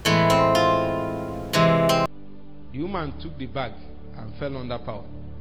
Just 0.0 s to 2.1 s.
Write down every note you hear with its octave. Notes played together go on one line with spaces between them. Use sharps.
A2 E3 G#3 B3
C4
F4
C3 E3 G#3
C4